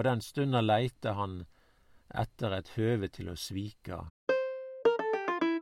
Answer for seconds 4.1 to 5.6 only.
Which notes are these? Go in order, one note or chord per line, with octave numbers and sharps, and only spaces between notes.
C5
A#4
A4
G4
F4
E4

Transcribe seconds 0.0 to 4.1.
den stunda leita han etter et høve til å svike